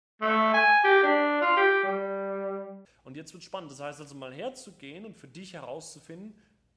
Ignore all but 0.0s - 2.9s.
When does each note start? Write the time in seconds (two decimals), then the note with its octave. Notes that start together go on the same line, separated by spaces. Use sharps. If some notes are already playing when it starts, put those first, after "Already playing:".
0.21 A3
0.54 G#5
0.84 G4
1.03 D4
1.41 F4
1.57 G4
1.83 G3